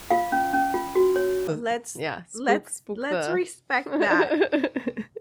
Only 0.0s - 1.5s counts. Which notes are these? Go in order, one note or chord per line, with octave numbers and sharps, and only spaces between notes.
F4 F5
C#4
C#4
F4
F#4
C#5